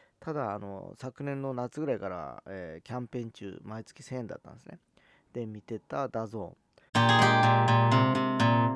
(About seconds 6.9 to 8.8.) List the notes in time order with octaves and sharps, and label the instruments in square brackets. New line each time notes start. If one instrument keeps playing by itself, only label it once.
[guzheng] A#2 G4
G#4
G#3 G4
A#2
A#2
C3
C3
A#2